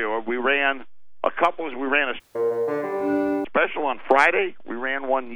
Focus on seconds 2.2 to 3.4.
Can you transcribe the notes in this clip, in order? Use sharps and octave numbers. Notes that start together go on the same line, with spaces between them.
A#2
A#2
D3
G3
D4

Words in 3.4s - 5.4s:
special on Friday. We ran one